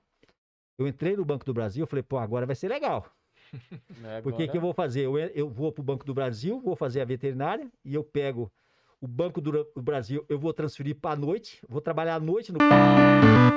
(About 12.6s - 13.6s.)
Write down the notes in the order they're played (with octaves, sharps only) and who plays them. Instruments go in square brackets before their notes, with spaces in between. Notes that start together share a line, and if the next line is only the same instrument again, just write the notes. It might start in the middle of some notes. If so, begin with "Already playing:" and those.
Already playing: [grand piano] D4
C2
D4
[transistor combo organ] A2 [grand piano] D4
[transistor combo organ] B2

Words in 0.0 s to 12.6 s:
Eu entrei no Banco do Brasil, eu falei, pô, agora vai ser legal. né, Por que, agora- que eu vou fazer? Eu, eu vou para o Banco do Brasil, vou fazer a veterinária e eu pego o Banco do Brasil, eu vou transferir para a noite, vou trabalhar à noite no